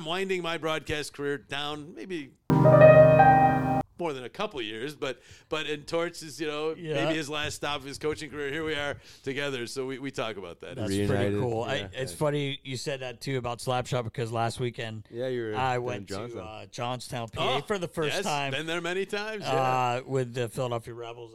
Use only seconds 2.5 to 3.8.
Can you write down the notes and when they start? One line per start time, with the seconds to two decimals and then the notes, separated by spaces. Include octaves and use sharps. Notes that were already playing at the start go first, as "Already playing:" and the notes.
Already playing: C3 D#3 G3
2.65 D#5
2.72 D5
2.81 D#5
3.19 G5